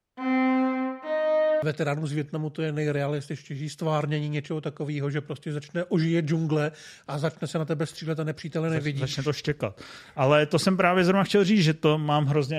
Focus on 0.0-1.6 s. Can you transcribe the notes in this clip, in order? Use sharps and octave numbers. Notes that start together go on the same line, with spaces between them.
C4
D#4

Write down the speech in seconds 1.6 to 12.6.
veteránů z Větnamu to je nejrealističtější stvárnění něčeho takového, že prostě začne ožije džungle a začne se na tebe střílet a nepřítele nevidí. Začne to štěkat. Ale to jsem právě zrovna chtěl říct, že to mám hrozně